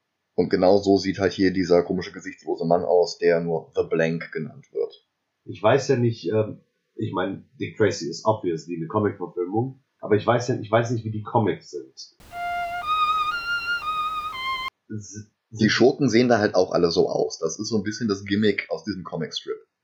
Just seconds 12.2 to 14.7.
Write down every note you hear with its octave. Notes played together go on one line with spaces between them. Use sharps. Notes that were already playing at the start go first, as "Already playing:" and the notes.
F5
D#6
F6
D#6
C6